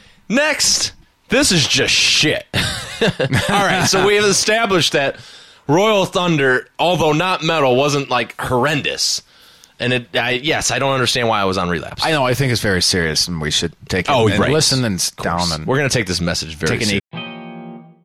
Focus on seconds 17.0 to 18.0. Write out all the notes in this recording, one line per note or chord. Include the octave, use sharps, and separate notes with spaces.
E3 F3 A#3 G4 C#5 D#5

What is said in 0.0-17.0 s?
next, this is just shit. All right. So we have established that Royal Thunder, although not metal, wasn't like horrendous. And it, I, yes, I don't understand why I was on relapse. I know. I think it's very serious, and we should take it Oh, and right. listen and down and We're gonna take this message very seriously.